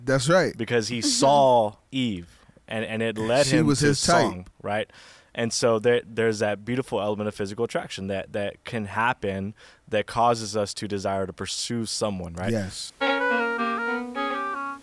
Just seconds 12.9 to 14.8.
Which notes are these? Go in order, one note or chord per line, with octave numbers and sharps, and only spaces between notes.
C#4 A#4
B4
A#3
A#4
A#3 G4
A#4
B3
C#4 G#4
G4
C#4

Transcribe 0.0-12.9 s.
That's right. because he mm-hmm. saw Eve and and it led She him was to his song, type. right? And so there there's that beautiful element of physical attraction that that can happen that causes us to desire to pursue someone, right? Yes.